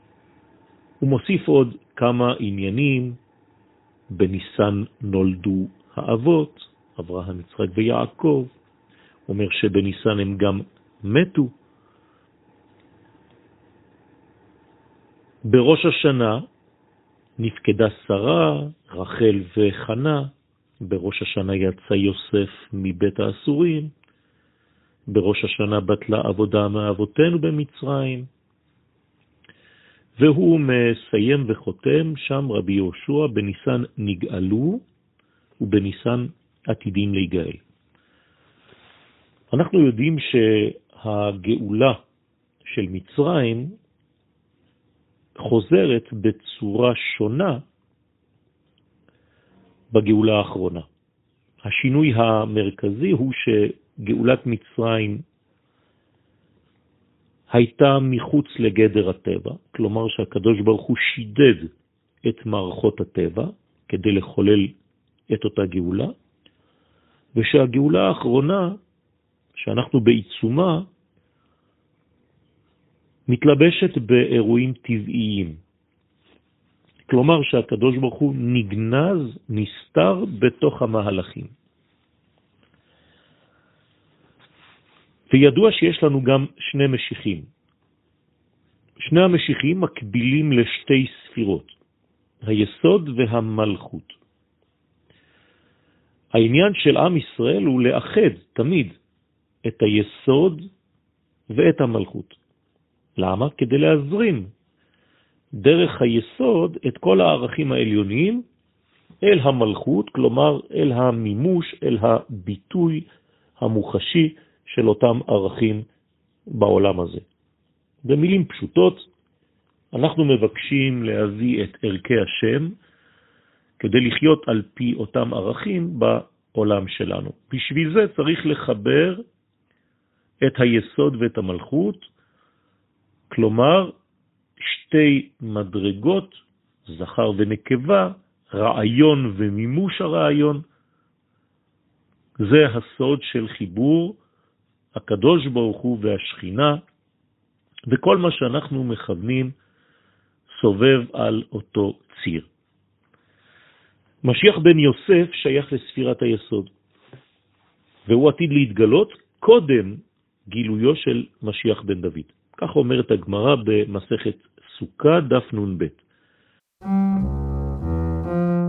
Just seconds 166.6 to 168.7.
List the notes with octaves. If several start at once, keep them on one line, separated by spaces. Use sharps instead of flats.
G3
C#2
E2
F3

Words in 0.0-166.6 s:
הוא מוסיף עוד כמה עניינים, בניסן נולדו האבות, אברהם, יצחק ויעקב. אומר שבניסן הם גם מתו. בראש השנה נפקדה שרה, רחל וחנה, בראש השנה יצא יוסף מבית האסורים, בראש השנה בטלה עבודה מאבותינו במצרים, והוא מסיים וחותם שם רבי יהושע, בניסן נגאלו ובניסן עתידים להיגאל. אנחנו יודעים שהגאולה של מצרים חוזרת בצורה שונה בגאולה האחרונה. השינוי המרכזי הוא שגאולת מצרים הייתה מחוץ לגדר הטבע, כלומר שהקדוש ברוך הוא שידד את מערכות הטבע כדי לחולל את אותה גאולה, ושהגאולה האחרונה, שאנחנו בעיצומה, מתלבשת באירועים טבעיים. כלומר שהקדוש ברוך הוא נגנז, נסתר בתוך המהלכים. וידוע שיש לנו גם שני משיחים. שני המשיחים מקבילים לשתי ספירות, היסוד והמלכות. העניין של עם ישראל הוא לאחד תמיד את היסוד ואת המלכות. למה? כדי להזרים דרך היסוד את כל הערכים העליוניים אל המלכות, כלומר אל המימוש, אל הביטוי המוחשי של אותם ערכים בעולם הזה. במילים פשוטות, אנחנו מבקשים להביא את ערכי השם כדי לחיות על פי אותם ערכים בעולם שלנו. בשביל זה צריך לחבר את היסוד ואת המלכות, כלומר שתי מדרגות, זכר ונקבה, רעיון ומימוש הרעיון. זה הסוד של חיבור הקדוש ברוך הוא והשכינה, וכל מה שאנחנו מכוונים סובב על אותו ציר. משיח בן יוסף שייך לספירת היסוד, והוא עתיד להתגלות קודם גילויו של משיח בן דוד. כך אומרת הגמרא במסכת סוכה דף נ"ב.